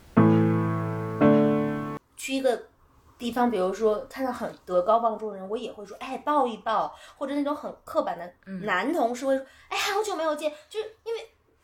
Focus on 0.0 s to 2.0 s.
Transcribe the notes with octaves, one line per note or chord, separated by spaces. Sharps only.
A2 E3 A3
D3 A3 D4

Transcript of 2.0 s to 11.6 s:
去一个地方，比如说看到很德高望重的人，我也会说，哎，抱一抱，或者那种很刻板的男同事会说，哎，好久没有见，就是因为